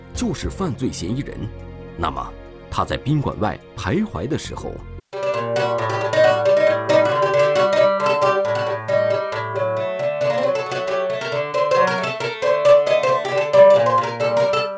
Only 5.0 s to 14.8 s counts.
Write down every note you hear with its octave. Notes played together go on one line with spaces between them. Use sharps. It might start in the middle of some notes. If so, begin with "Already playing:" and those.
G3
D4
A#2
G3 F#4
A2
G4
A2
D#4
G3 F#4
G3
D#4
A2
G3 D#4
F#4
D3
G4
D3
G4
G3 F#4
D#4
G3
D3
A4
G3 G4
A2
F#4
A2
G3 D#4
G3
A2
F#3
A3
D3
D3 D4
A#3
C4
F#3
A4
A3
F#4
F#3 G4
A3
A#4
D3
D3 C5
C5
F#3
A#4
A3
A4
A3 A#4
D3 C5
D3 D5
A3 D#5
C5
A3
G4
D3
A4
G3 D5
D5
A#2
C5
A#2
A#4
G3 A4
A#4
G3
A4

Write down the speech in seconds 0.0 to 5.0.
就是犯罪嫌疑人，那么他在宾馆外徘徊的时候，